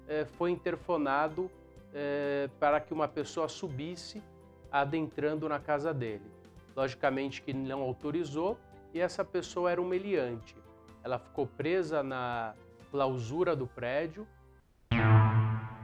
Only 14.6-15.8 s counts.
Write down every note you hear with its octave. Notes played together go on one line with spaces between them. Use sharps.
A#2
A2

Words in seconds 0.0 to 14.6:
foi interfonado para que uma pessoa subisse adentrando na casa dele. Logicamente que não autorizou e essa pessoa era um meliante. Ela ficou presa na clausura do prédio